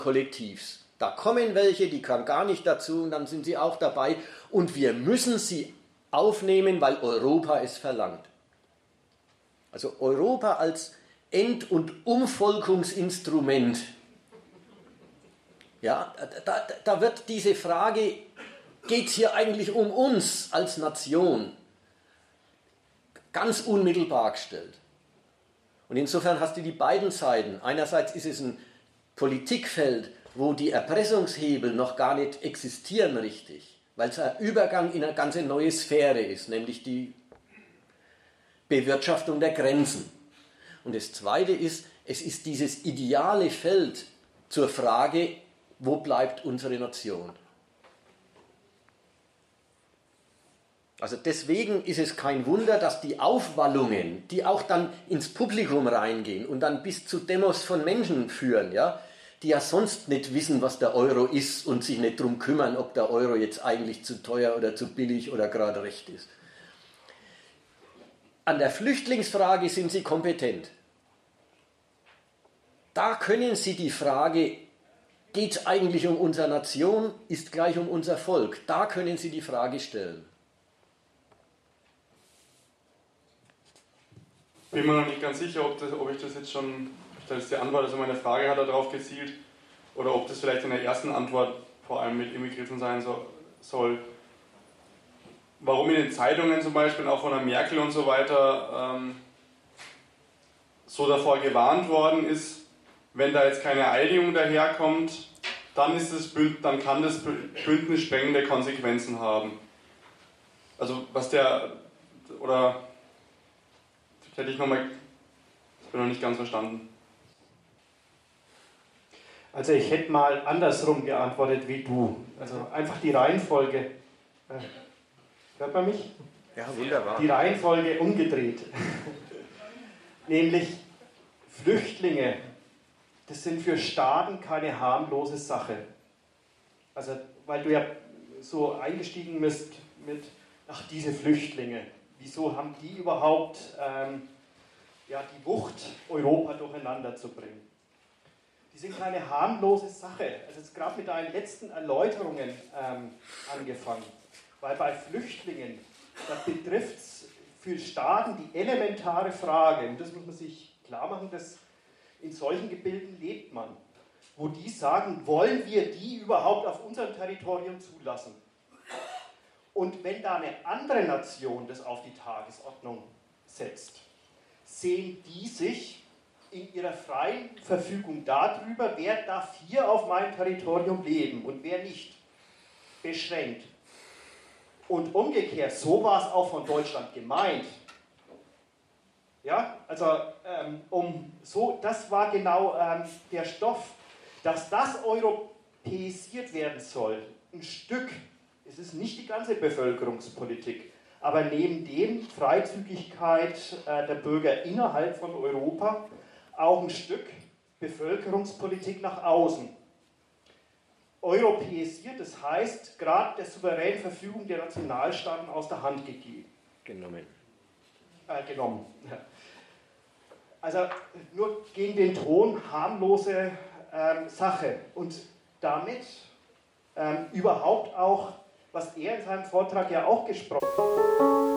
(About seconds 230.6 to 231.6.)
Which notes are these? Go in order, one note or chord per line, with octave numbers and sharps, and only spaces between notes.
C#5
G#3
A4
C#4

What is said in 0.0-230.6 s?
Kollektivs. Da kommen welche, die kann gar nicht dazu und dann sind sie auch dabei und wir müssen sie aufnehmen, weil Europa es verlangt. Also Europa als End- und Umvolkungsinstrument. Ja, da, da wird diese Frage, geht es hier eigentlich um uns als Nation, ganz unmittelbar gestellt. Und insofern hast du die beiden Seiten. Einerseits ist es ein Politikfeld, wo die Erpressungshebel noch gar nicht existieren richtig, weil es ein Übergang in eine ganz neue Sphäre ist, nämlich die Bewirtschaftung der Grenzen. Und das Zweite ist, es ist dieses ideale Feld zur Frage, wo bleibt unsere Nation? Also deswegen ist es kein Wunder, dass die Aufwallungen, die auch dann ins Publikum reingehen und dann bis zu Demos von Menschen führen, ja, die ja sonst nicht wissen, was der Euro ist und sich nicht darum kümmern, ob der Euro jetzt eigentlich zu teuer oder zu billig oder gerade recht ist. An der Flüchtlingsfrage sind Sie kompetent. Da können Sie die Frage, geht es eigentlich um unsere Nation, ist gleich um unser Volk, da können Sie die Frage stellen. bin mir noch nicht ganz sicher, ob, das, ob ich das jetzt schon, das die Antwort, also meine Frage hat darauf gezielt, oder ob das vielleicht in der ersten Antwort vor allem mit inbegriffen sein so, soll. Warum in den Zeitungen zum Beispiel, auch von der Merkel und so weiter, ähm, so davor gewarnt worden ist, wenn da jetzt keine Einigung daherkommt, dann, ist das dann kann das Bündnis sprengende Konsequenzen haben. Also was der, oder hätte ich nochmal, ich bin noch nicht ganz verstanden. Also ich hätte mal andersrum geantwortet wie du. Also einfach die Reihenfolge. Äh, hört man mich? Ja, wunderbar. Die Reihenfolge umgedreht. Nämlich Flüchtlinge, das sind für Staaten keine harmlose Sache. Also, weil du ja so eingestiegen bist mit, ach, diese Flüchtlinge wieso haben die überhaupt ähm, ja, die Wucht, Europa durcheinander zu bringen. Die sind keine harmlose Sache. Also jetzt gerade mit deinen letzten Erläuterungen ähm, angefangen. Weil bei Flüchtlingen, da betrifft es für Staaten die elementare Frage, und das muss man sich klar machen, dass in solchen Gebilden lebt man, wo die sagen, wollen wir die überhaupt auf unserem Territorium zulassen? Und wenn da eine andere Nation das auf die Tagesordnung setzt, sehen die sich in ihrer freien Verfügung darüber, wer darf hier auf meinem Territorium leben und wer nicht, beschränkt. Und umgekehrt, so war es auch von Deutschland gemeint. Ja, also ähm, um so, das war genau ähm, der Stoff, dass das europäisiert werden soll, ein Stück es ist nicht die ganze Bevölkerungspolitik, aber neben dem Freizügigkeit äh, der Bürger innerhalb von Europa auch ein Stück Bevölkerungspolitik nach außen. Europäisiert, das heißt, gerade der souveränen Verfügung der Nationalstaaten aus der Hand gegeben. Genommen. Äh, genommen. Also nur gegen den Thron harmlose ähm, Sache und damit ähm, überhaupt auch was er in seinem Vortrag ja auch